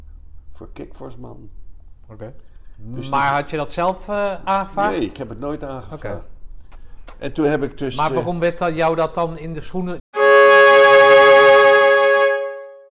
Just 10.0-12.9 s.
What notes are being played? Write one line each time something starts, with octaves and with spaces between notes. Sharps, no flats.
G#4 C#5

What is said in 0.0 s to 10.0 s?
voor Kikvorsman. Oké. Dus maar had je dat zelf eh, aangevraagd? Nee, ik heb het nooit aangevraagd. En toen heb ik dus... Maar eh, waarom werd dat jou dat dan in de schoenen...